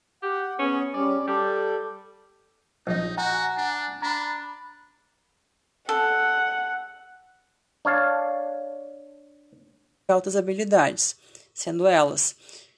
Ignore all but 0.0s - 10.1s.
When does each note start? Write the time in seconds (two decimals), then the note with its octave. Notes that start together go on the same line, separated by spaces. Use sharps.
0.23 G4 F#5
0.59 B3 C#4 G#4
0.94 G3 C#4 D5
1.28 G3 A4
2.87 A#1 D#4 D#5
3.17 F#4 F#5 G#5 A#5
3.57 D4
4.02 D4 A#5 B5
5.89 A4 F#5
7.85 D4 C#5 F5 A5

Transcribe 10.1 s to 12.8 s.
altas habilidades, sendo elas